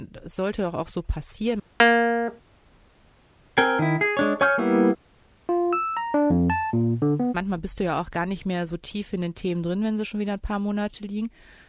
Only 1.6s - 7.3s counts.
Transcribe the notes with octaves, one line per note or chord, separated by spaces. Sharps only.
A#3
C4 A#4 G5 G#5
D#3 E4
G#4
G#3 D4 C#5
C#5 G#5 C#6 F6 G6
G3 A#3 B3 E4
F4
E6
A#5
D4
F2
A5
A#2
D3
B3